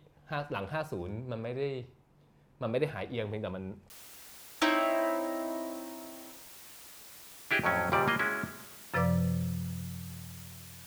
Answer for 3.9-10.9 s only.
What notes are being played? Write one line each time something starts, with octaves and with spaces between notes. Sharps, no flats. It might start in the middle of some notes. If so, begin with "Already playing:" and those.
C4 D#4 E4 C#5
D4 E4 G4 G#4 D#5
F2 A2 F#3 C#4
D#2 A#2 C#3 G3 D5
E3 A#3 F4 D#5
G#3 C#4 E4 F#4
F#2 C3 F3 B4 D5 D6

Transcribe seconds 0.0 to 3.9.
ห้าหลัง 50 มันไม่ได้ มันไม่ได้หายเอียงเพียงแต่มัน